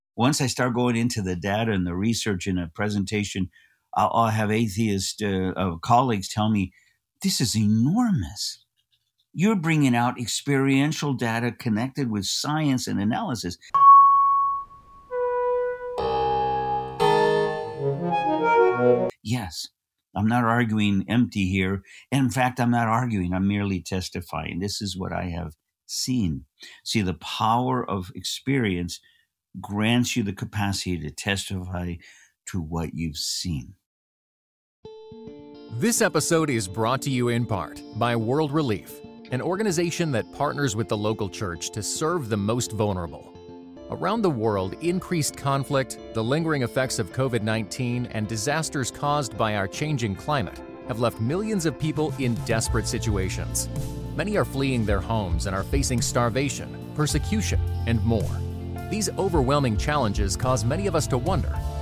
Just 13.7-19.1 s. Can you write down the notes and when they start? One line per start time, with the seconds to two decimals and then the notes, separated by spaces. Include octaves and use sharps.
13.74 C#6
15.12 B4
15.98 C2 G#5
17.00 D#3 G#3 A5
17.61 A2
17.73 C#3
17.95 F3
18.11 G#5
18.24 D#4
18.40 A#4
18.56 F#4
18.70 B2
18.93 F#3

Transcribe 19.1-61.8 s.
Yes, I'm not arguing empty here. In fact, I'm not arguing, I'm merely testifying. This is what I have seen. See, the power of experience grants you the capacity to testify to what you've seen. This episode is brought to you in part by World Relief, an organization that partners with the local church to serve the most vulnerable. Around the world, increased conflict, the lingering effects of COVID 19, and disasters caused by our changing climate have left millions of people in desperate situations. Many are fleeing their homes and are facing starvation, persecution, and more. These overwhelming challenges cause many of us to wonder